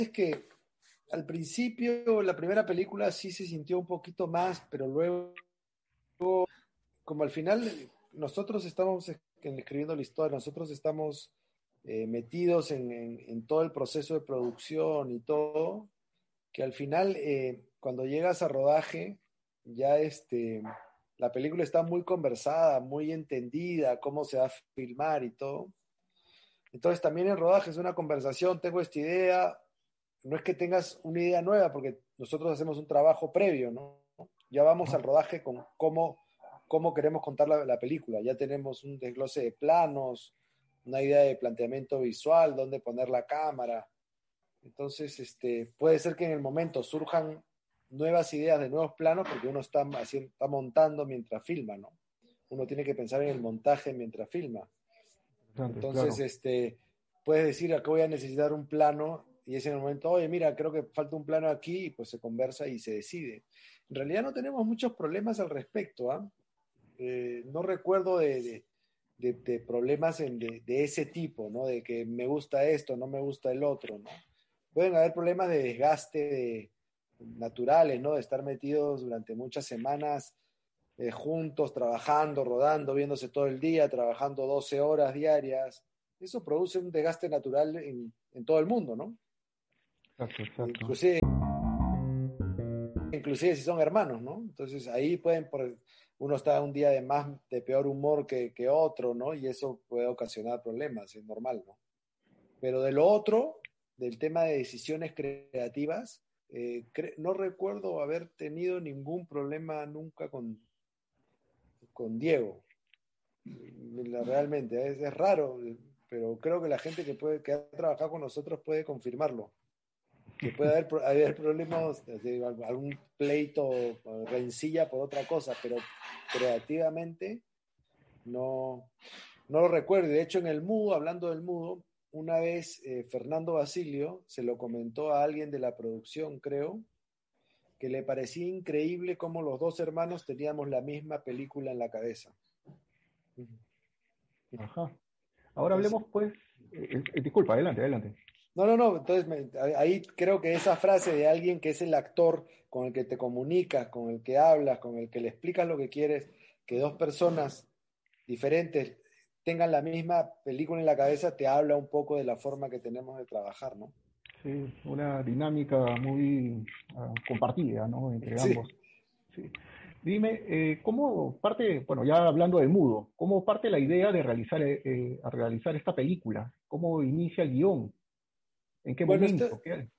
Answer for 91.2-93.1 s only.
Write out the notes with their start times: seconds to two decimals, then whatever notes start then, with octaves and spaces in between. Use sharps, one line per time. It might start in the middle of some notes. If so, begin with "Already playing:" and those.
91.22 C2
91.41 C#2
91.62 A1
91.79 B1
91.93 C3
92.40 F#2
92.58 A#2
92.96 D#2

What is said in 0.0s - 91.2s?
es que al principio, la primera película sí se sintió un poquito más, pero luego como al final nosotros estamos escribiendo la historia, nosotros estamos eh, metidos en, en, en, todo el proceso de producción y todo, que al final eh, cuando llegas a rodaje, ya este, la película está muy conversada, muy entendida, cómo se va a filmar y todo. Entonces también el rodaje es una conversación, tengo esta idea, no es que tengas una idea nueva, porque nosotros hacemos un trabajo previo, ¿no? Ya vamos al rodaje con cómo, cómo queremos contar la, la, película. Ya tenemos un desglose de planos, una idea de planteamiento visual, dónde poner la cámara. Entonces, este, puede ser que en el momento surjan nuevas ideas de nuevos planos porque uno está, haciendo, está montando mientras filma, ¿no? Uno tiene que pensar en el montaje mientras filma. Entonces, claro. este, puedes decir, acá voy a necesitar un plano y es en el momento, oye, mira, creo que falta un plano aquí, y pues se conversa y se decide. En realidad no tenemos muchos problemas al respecto. ¿ah? Eh, no recuerdo de, de, de, de problemas de, ese tipo, ¿no? De que me gusta esto, no me gusta el otro, ¿no? Pueden haber problemas de desgaste naturales, ¿no? De estar metidos durante muchas semanas eh, juntos, trabajando, rodando, viéndose todo el día, trabajando 12 horas diarias. Eso produce un desgaste natural en todo el mundo, ¿no? Inclusive,